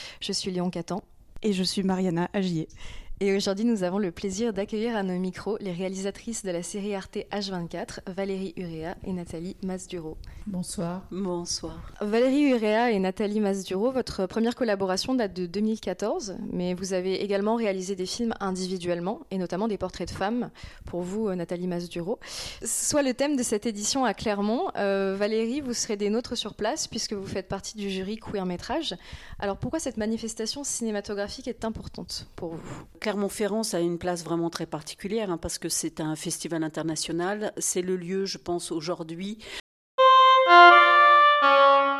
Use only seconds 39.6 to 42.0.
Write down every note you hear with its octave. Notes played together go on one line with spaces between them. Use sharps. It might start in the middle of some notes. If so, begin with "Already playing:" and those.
C5
F4
D5
C#4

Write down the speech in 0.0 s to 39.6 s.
Je suis Léon Catan. Et je suis Mariana Agier. Et aujourd'hui, nous avons le plaisir d'accueillir à nos micros les réalisatrices de la série Arte H24, Valérie Urea et Nathalie Masduro. Bonsoir. Bonsoir. Valérie Urea et Nathalie Masduro, votre première collaboration date de 2014, mais vous avez également réalisé des films individuellement, et notamment des portraits de femmes, pour vous, euh, Nathalie Masduro. Soit le thème de cette édition à Clermont. Euh, Valérie, vous serez des nôtres sur place, puisque vous faites partie du jury Queer Métrage. Alors pourquoi cette manifestation cinématographique est importante pour vous? Clermont-Ferrand, a une place vraiment très particulière hein, parce que c'est un festival international. C'est le lieu, je pense, aujourd'hui